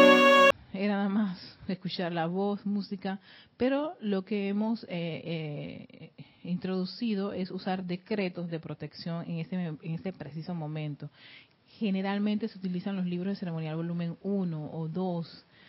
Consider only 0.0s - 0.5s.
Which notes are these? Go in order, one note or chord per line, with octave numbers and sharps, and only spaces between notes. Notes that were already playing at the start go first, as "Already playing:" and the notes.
Already playing: F#3 B3 D4 C#5